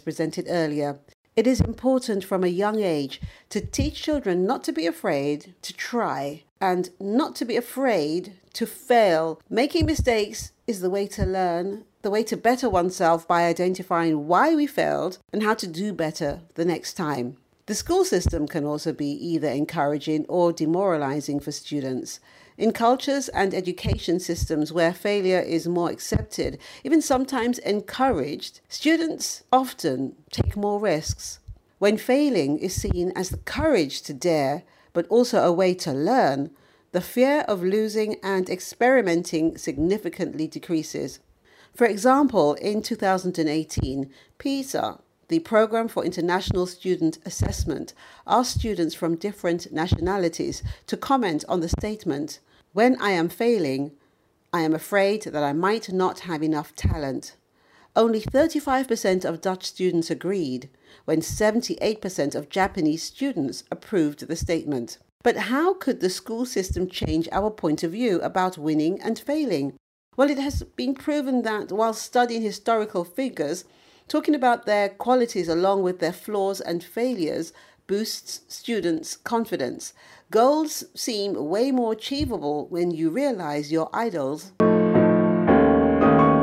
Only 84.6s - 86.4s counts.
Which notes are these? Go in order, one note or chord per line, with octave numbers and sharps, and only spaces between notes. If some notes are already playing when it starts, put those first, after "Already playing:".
Already playing: A2 F3 A3 D#4 C#6
A2 F3 A3 D#4
D#2 D#3 A3 C#4
D#2 D#3 A3 C#4 D#6
C#6